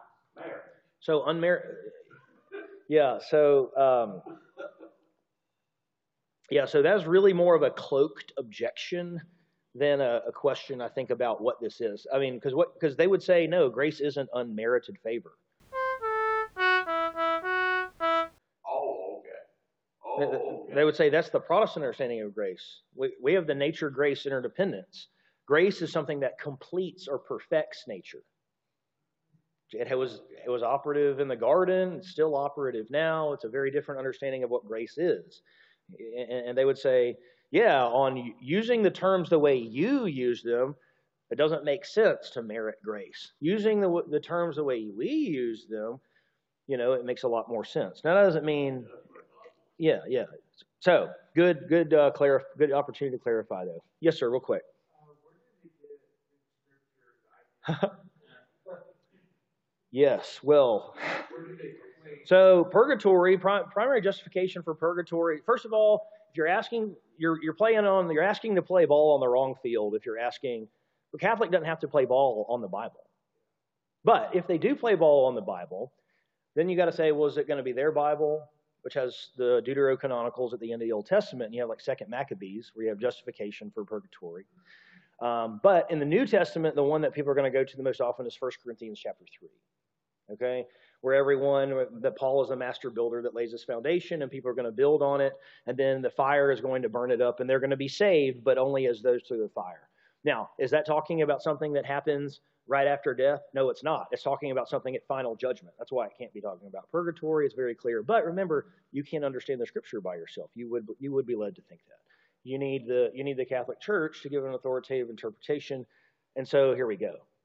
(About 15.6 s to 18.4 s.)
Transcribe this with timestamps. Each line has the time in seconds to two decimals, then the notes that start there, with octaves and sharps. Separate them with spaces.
15.73 C5
16.02 A4
16.58 F#4
16.87 E4
17.16 E4
17.44 F#4
18.01 E4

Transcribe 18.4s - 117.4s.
Oh, okay. Oh, okay. They would say that's the Protestant understanding of grace. We, we have the nature grace interdependence. Grace is something that completes or perfects nature. It was it was operative in the garden. It's still operative now. It's a very different understanding of what grace is. And, they would say, yeah, on using the terms the way you use them, it doesn't make sense to merit grace. Using the the terms the way we use them, you know, it makes a lot more sense. Now that doesn't mean, yeah, yeah. So good, good, uh, clarif- good opportunity to clarify though. Yes, sir. Real quick. yes. Well. So purgatory, primary justification for purgatory. First of all, you're asking, you're you're playing on, you're asking to play ball on the wrong field. If you're asking, the Catholic doesn't have to play ball on the Bible. But if they do play ball on the Bible, then you got to say, well, is it going to be their Bible, which has the Deuterocanonicals at the end of the Old Testament, and you have like Second Maccabees, where you have justification for purgatory. Um, but in the New Testament, the one that people are going to go to the most often is 1 Corinthians chapter 3. Okay? Where everyone, that Paul is a master builder that lays this foundation, and people are going to build on it, and then the fire is going to burn it up, and they're going to be saved, but only as those through the fire. Now, is that talking about something that happens right after death? No, it's not. It's talking about something at final judgment. That's why it can't be talking about purgatory. It's very clear. But remember, you can't understand the scripture by yourself. You would you would be led to think that. You need the you need the Catholic Church to give an authoritative interpretation. And so here we go.